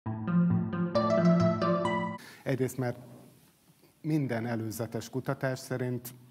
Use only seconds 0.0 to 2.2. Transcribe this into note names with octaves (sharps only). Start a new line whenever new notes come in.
A2
F3
A2
F3
A2 D5
E5
F3
E5
A2 E5
F3 D5
A2 B5